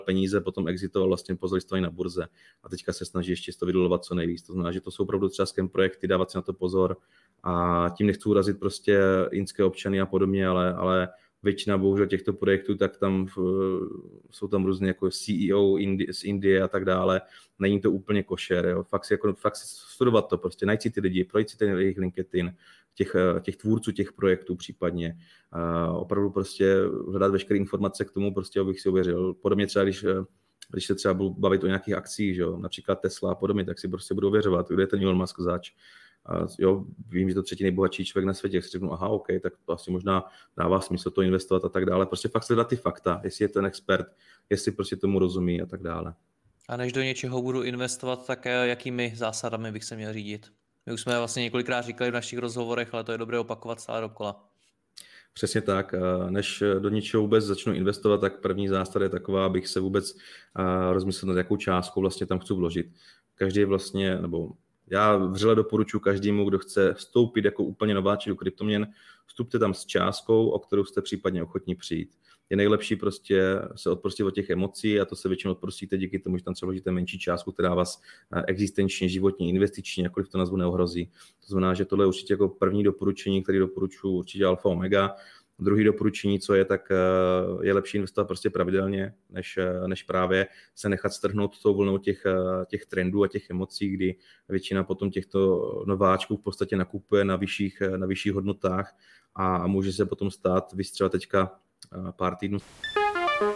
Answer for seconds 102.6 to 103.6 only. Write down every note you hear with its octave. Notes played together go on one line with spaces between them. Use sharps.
A6
G#4
F4
D5
G#3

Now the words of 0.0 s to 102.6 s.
peníze, potom exitoval vlastně po zalistování na burze a teďka se snaží ještě to vydolovat co nejvíc. To znamená, že to jsou opravdu třeba projekty, dávat si na to pozor, a tím nechci urazit prostě inské občany a podobně, ale, ale většina bohužel těchto projektů, tak tam v, jsou tam různě jako CEO z Indie a tak dále. Není to úplně košer, jo. Fakt, si, jako, fakt si studovat to, prostě najít si ty lidi, projít si ten jejich LinkedIn, těch, těch tvůrců těch projektů případně. A opravdu prostě hledat veškeré informace k tomu, prostě abych si ověřil. Podobně třeba, když když se třeba budu bavit o nějakých akcích, že jo, například Tesla a podobně, tak si prostě budu ověřovat, kde je ten Elon Musk zač, jo, vím, že to třetí nejbohatší člověk na světě, jak si řeknu, aha, OK, tak to asi možná dává smysl to investovat a tak dále. Prostě fakt sledovat ty fakta, jestli je ten expert, jestli prostě tomu rozumí a tak dále. A než do něčeho budu investovat, tak eh, jakými zásadami bych se měl řídit? My už jsme vlastně několikrát říkali v našich rozhovorech, ale to je dobré opakovat stále dokola. Přesně tak. Než do něčeho vůbec začnu investovat, tak první zásada je taková, abych se vůbec rozmyslel nad jakou částkou vlastně tam chci vložit. Každý vlastně, nebo já vřele doporučuji každému, kdo chce vstoupit jako úplně nováček do kryptoměn, vstupte tam s částkou, o kterou jste případně ochotní přijít. Je nejlepší prostě se odprostit od těch emocí a to se většinou odprostíte díky tomu, že tam třeba vložíte menší částku, která vás eh, existenčně, životně, investičně, jakkoliv to nazvu neohrozí. To znamená, že tohle je určitě jako první doporučení, který doporučuji určitě alfa omega. Druhý doporučení, co je, tak eh, je lepší investovat prostě pravidelně, než, eh, než právě se nechat strhnout tou vlnou těch, eh, těch trendů a těch emocí, kdy většina potom těchto nováčků v podstatě nakupuje na vyšších, na vyšších hodnotách a může se potom stát, vystřela teďka pár týdnů